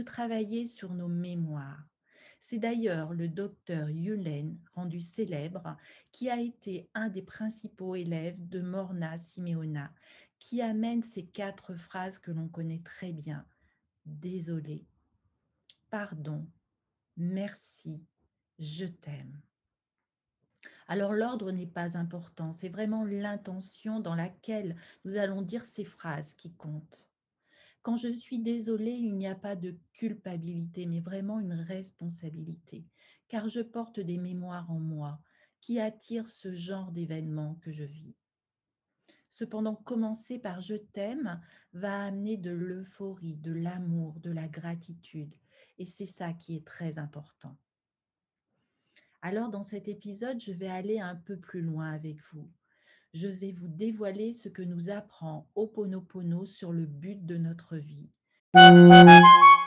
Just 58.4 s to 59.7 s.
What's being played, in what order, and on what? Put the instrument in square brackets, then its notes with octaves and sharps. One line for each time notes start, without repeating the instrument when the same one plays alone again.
[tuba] F3 [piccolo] F#5
[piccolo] F#5
G#5
C6
C#6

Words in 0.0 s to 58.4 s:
travailler sur nos mémoires. C'est d'ailleurs le docteur Yulen, rendu célèbre, qui a été un des principaux élèves de Morna Simeona, qui amène ces quatre phrases que l'on connaît très bien. Désolé, pardon, merci, je t'aime. Alors l'ordre n'est pas important, c'est vraiment l'intention dans laquelle nous allons dire ces phrases qui comptent. Quand je suis désolée, il n'y a pas de culpabilité, mais vraiment une responsabilité, car je porte des mémoires en moi qui attirent ce genre d'événements que je vis. Cependant, commencer par je t'aime va amener de l'euphorie, de l'amour, de la gratitude, et c'est ça qui est très important. Alors dans cet épisode, je vais aller un peu plus loin avec vous. Je vais vous dévoiler ce que nous apprend Oponopono sur le but de notre vie,